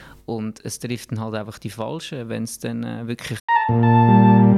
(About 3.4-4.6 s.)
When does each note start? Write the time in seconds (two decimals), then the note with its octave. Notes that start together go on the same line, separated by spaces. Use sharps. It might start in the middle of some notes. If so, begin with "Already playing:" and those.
3.49 A#5
3.56 A5
3.69 A#2
3.83 A5
4.08 G3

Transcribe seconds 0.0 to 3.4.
Und es trifft dann halt einfach die Falschen, wenn es dann äh, wirklich